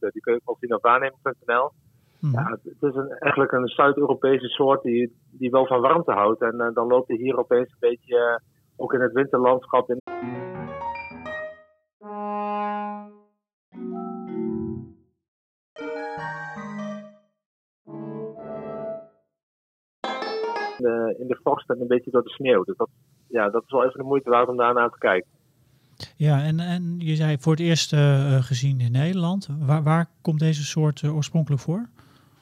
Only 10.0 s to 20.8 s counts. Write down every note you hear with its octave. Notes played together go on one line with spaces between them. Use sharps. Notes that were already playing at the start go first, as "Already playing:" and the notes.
F4
B2
F#3
D#2
C#5
A#5
D7
E2
D#5
G#3
F#3 G#3 A#3 C4 D#4 F#4
F5 G5 E6
D3 F#3 G3 A3 E4 F#4
E2 G2 C3
D4 A#4 D#5
G#5 G#6
D#3 D5 A#5 C#6 G6 A#6
G#3 D#6 B6
D#5 D6
D3 G#3 A3 E4
G#1 D2 D3 G4 E5
C4
A4
A#4
G#4